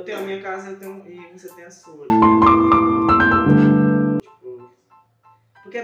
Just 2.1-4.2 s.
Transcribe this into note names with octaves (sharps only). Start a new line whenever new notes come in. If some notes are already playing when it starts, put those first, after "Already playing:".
Already playing: A2 A3 A5
C6
C6
D6
D6
E6
G6
E6
G2 D3 A3